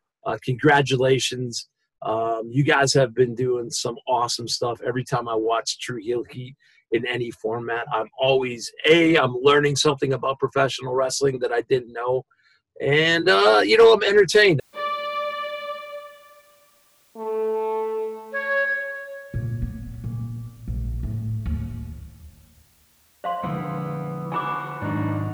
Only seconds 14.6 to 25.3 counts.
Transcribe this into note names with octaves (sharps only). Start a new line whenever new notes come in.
D5
A3
C#5
A#2
B3
A#2
A#1
A2
D#2
C5 F5 C6
D3 E3 F3 G#3 B3
E3 F#4 B4 G#5 B5 D6
G#2 D#3 F#3 D4 D#4 F#4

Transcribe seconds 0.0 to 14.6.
uh, congratulations. Um, you guys have been doing some awesome stuff. Every time I watch True Heel Heat in any format, I'm always a I'm learning something about professional wrestling that I didn't know, and uh, you know I'm entertained.